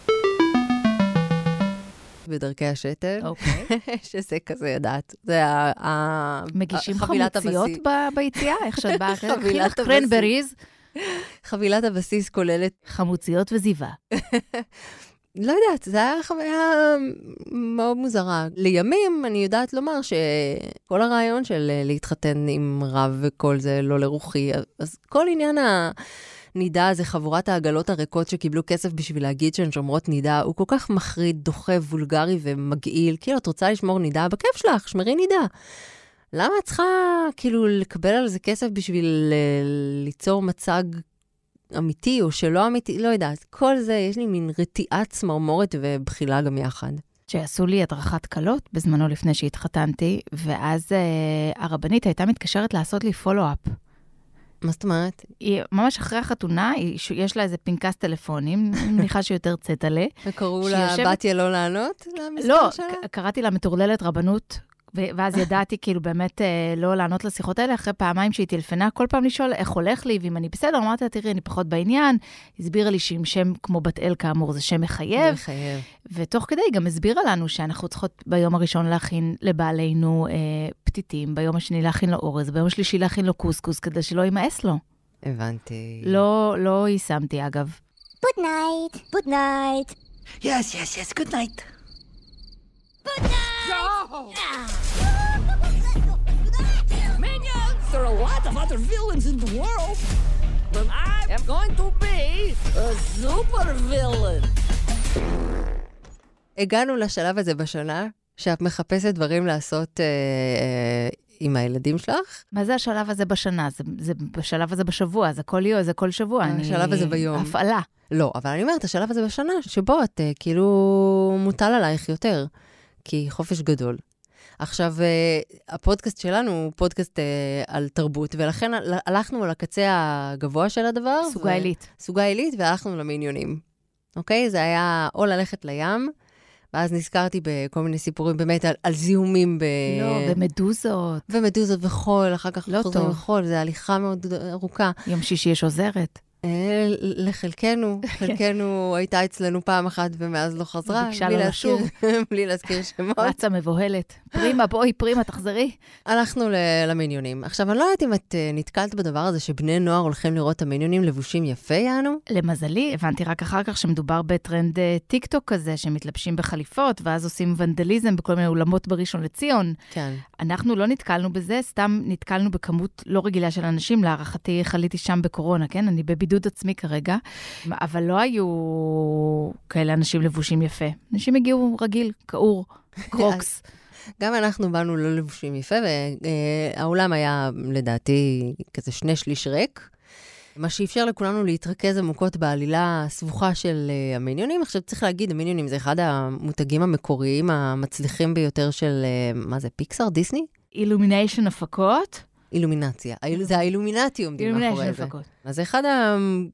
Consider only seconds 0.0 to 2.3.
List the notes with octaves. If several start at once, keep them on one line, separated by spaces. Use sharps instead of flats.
A4
G4
E4
B3
B3
A3
G3
E3
E3
E3
G3